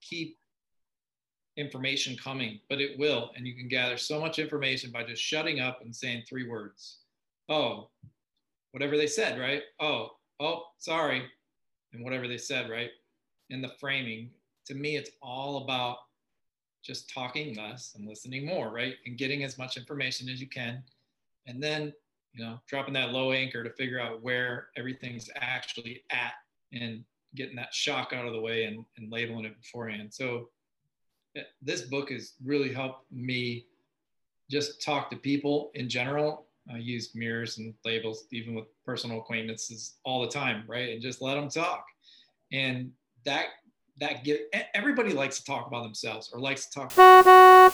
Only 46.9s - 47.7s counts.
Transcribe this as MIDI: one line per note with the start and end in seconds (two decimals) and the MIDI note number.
46.98 47.20 66
47.26 47.67 66